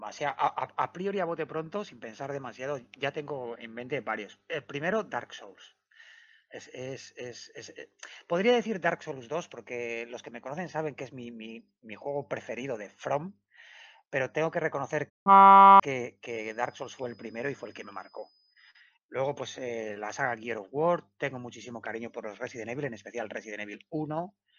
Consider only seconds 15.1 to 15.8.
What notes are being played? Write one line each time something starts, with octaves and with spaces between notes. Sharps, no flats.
G3